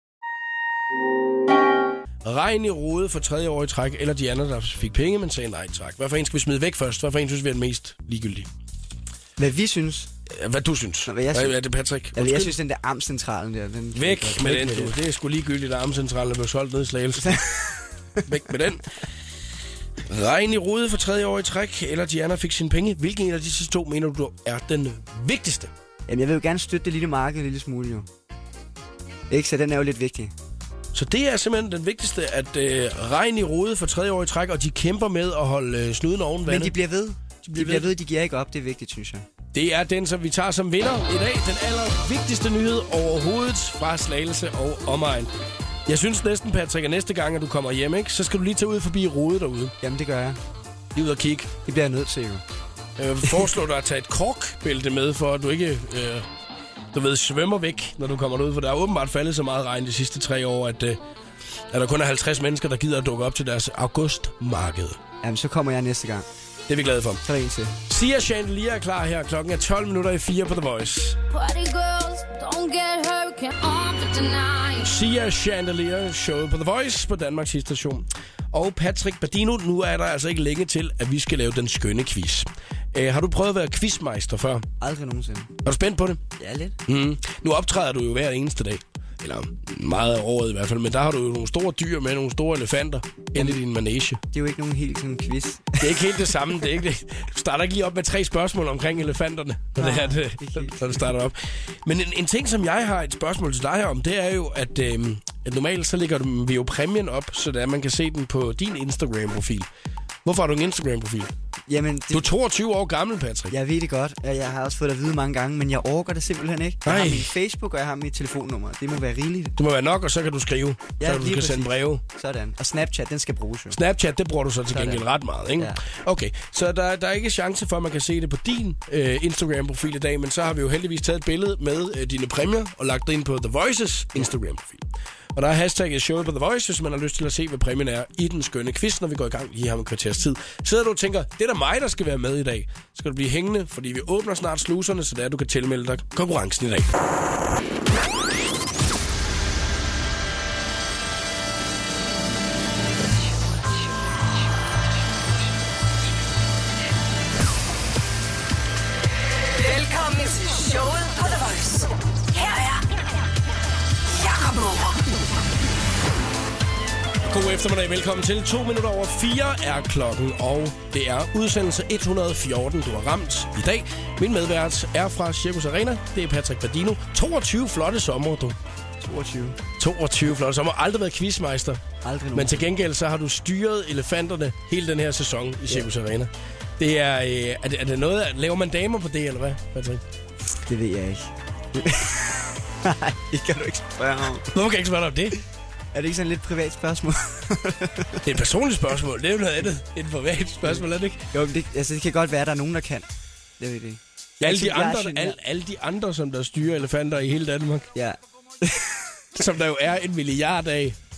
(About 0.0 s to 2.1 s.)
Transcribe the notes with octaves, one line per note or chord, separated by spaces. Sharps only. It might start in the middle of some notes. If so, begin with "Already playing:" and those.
A#5
D#2 C4 G4
C#4 D#5 G5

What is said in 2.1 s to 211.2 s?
Regn i rode for tredje år i træk. Eller de andre, der fik penge, men sagde nej tak. Hvad for en skal vi smide væk først? Hvad for en synes vi er den mest ligegyldige? Hvad vi synes. Hvad du synes? Nå, hvad jeg synes. er det, Patrick? Altså, jeg Undskyld. synes, den der amtcentralen der... Den Væk med den, du. Det er sgu ligegyldigt, at Amcentralen er blevet solgt ned i Slagelse. Væk med den. Regn i rode for tredje år i træk, eller Diana fik sine penge. Hvilken en af disse to mener du er den vigtigste? Jamen, jeg vil jo gerne støtte det lille marked en lille smule, jo. Ikke, så den er jo lidt vigtig. Så det er simpelthen den vigtigste, at øh, regn i rode for tredje år i træk, og de kæmper med at holde øh, snuden oven Men vandet. de bliver ved. De bliver bliver ved. ved, de giver ikke op. Det er vigtigt, synes jeg. Det er den, som vi tager som vinder i dag. Den allervigtigste nyhed overhovedet fra Slagelse og omegn. Jeg synes næsten, Patrick, at næste gang, at du kommer hjem, ikke, så skal du lige tage ud forbi rode derude. Jamen, det gør jeg. Lige ud og kigge. Det bliver jeg nødt til, jo. Jeg vil foreslå dig at tage et korkbælte med, for at du ikke, øh, du ved, svømmer væk, når du kommer ud. For der er åbenbart faldet så meget regn de sidste tre år, at, øh, at der kun er 50 mennesker, der gider at dukke op til deres augustmarked. Jamen, så kommer jeg næste gang. Det er vi glade for. Så er der en til. Sia Chandelier er klar her. Klokken er 12 minutter i 4 på The Voice. Party girls, don't get hurt, can't on for tonight. Sia Chandelier, showet på The Voice på Danmarks station. Og Patrick Badino, nu er der altså ikke længe til, at vi skal lave den skønne quiz. Uh, har du prøvet at være quizmeister før? Aldrig nogensinde. Er du spændt på det? Ja, lidt. Mm. Nu optræder du jo hver eneste dag. Eller meget af året i hvert fald. Men der har du jo nogle store dyr med, nogle store elefanter inde i din manege. Det er jo ikke nogen helt sådan quiz. Det er ikke helt det samme. Det er ikke det. Du starter ikke lige op med tre spørgsmål omkring elefanterne, når, det er, det, helt. når du starter op. Men en, en ting, som jeg har et spørgsmål til dig her om, det er jo, at, øh, at normalt så lægger vi jo præmien op, så at man kan se den på din Instagram-profil. Hvorfor har du en Instagram-profil? Jamen, det, Du er 22 år gammel, Patrick. jeg ved det godt. Jeg har også fået det at vide mange gange, men jeg orker det simpelthen ikke. Jeg har Nej. min Facebook, og jeg har mit telefonnummer. Det må være rigeligt. Det må være nok, og så kan du skrive. Ja, så du kan sende præcis. breve. Sådan. Og Snapchat, den skal bruges jo. Snapchat, det bruger du så til Sådan. gengæld ret meget, ikke? Ja. Okay, så der, der er ikke chance for, at man kan se det på din øh, Instagram-profil i dag, men så har vi jo heldigvis taget et billede med øh, dine præmier og lagt det ind på The Voices Instagram-profil. Og der er hashtagget showet på The Voice, hvis man har lyst til at se, hvad præmien er i den skønne quiz, når vi går i gang lige her om kvarters tid. Sidder du og tænker, det er da mig, der skal være med i dag. Så skal du blive hængende, fordi vi åbner snart sluserne, så det er, du kan tilmelde dig konkurrencen i dag. Eftermiddag, velkommen til. To minutter over fire er klokken, og det er udsendelse 114, du har ramt i dag. Min medvært er fra Circus Arena. Det er Patrick Badino. 22 flotte sommer, du. 22. 22 flotte sommer. Aldrig været quizmeister. Aldrig nogen. Men til gengæld så har du styret elefanterne hele den her sæson i Circus Arena. Det er, øh, er, det, er det noget, laver man damer på det, eller hvad, Patrick? Det ved jeg ikke. Nej, det kan du ikke spørge om. Hvorfor kan jeg ikke spørge om det? Er det ikke sådan et lidt privat spørgsmål? Det er et personligt spørgsmål. Det er jo noget andet. Et privat spørgsmål, er det ikke? jo, men det, altså, det kan godt være, at der er nogen, der kan. Det ved jeg ikke. Alle de, andre, alle, alle de andre, som der styrer elefanter i hele Danmark. Ja. som der jo er en milliard af.